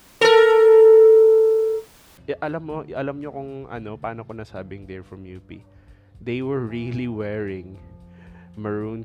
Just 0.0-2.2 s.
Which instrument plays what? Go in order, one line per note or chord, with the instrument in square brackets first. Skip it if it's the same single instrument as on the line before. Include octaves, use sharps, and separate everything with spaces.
[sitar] A4 A#4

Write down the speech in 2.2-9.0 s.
alam mo, alam nyo kung ano, paano ko nasabing they're from UP they were really wearing maroon